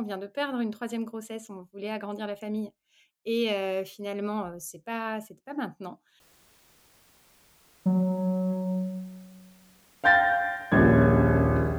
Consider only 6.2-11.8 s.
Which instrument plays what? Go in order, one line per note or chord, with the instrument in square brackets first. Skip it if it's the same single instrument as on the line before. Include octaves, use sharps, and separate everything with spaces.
[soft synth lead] F#3
[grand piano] F5 G5 G6 A6 A#6
D#1 A#1 C#4 G#6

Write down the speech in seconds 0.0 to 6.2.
On vient de perdre une troisième grossesse. On voulait agrandir la famille et finalement, c'est pas, c'était pas maintenant.